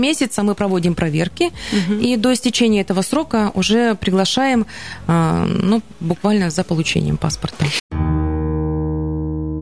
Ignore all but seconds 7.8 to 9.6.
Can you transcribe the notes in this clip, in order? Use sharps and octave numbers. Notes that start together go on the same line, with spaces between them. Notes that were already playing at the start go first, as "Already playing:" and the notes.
D#2 D#3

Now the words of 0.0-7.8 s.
месяца мы проводим проверки, угу. и до истечения этого срока уже приглашаем, а, ну, буквально за получением паспорта.